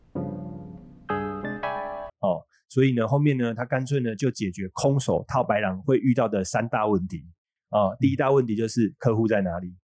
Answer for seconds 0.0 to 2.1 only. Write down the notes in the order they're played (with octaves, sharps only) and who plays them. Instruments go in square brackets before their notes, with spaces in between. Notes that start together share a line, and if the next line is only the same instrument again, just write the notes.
[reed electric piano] G2 C#3 F3 B3
C#2 G2 G#4 D#6 E6 G6
C3 G#3 D4 A6
D5 E5 G5 G#5 B5 C#6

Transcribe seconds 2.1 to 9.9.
哦。所以呢，后面呢，他干脆呢就解决空手套白狼会遇到的三大问题。啊、第一大问题就是客户在哪里，